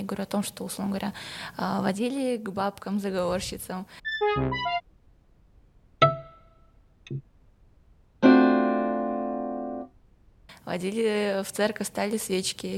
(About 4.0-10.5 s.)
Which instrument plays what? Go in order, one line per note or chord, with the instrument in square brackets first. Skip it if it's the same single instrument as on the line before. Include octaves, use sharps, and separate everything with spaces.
[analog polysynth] A6
G#4
C2
B5
F5
[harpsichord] E5
[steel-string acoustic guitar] A3 C4 D4 F4 F#4 D5